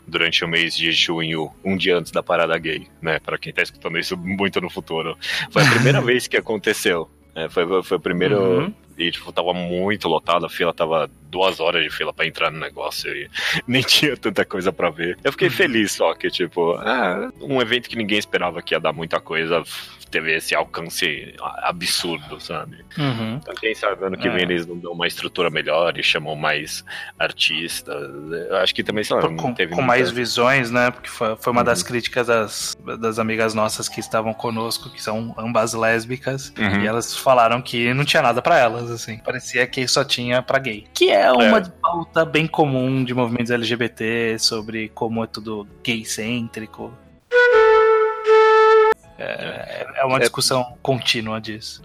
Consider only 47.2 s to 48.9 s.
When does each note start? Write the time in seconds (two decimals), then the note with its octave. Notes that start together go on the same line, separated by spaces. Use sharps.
47.33 B4
47.51 A4
48.26 A4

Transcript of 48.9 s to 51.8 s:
É, é uma é. discussão é, contínua disso.